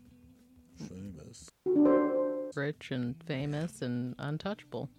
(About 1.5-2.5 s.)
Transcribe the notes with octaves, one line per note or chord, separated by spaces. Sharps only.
F#4
D4
C5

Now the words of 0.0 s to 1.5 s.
famous.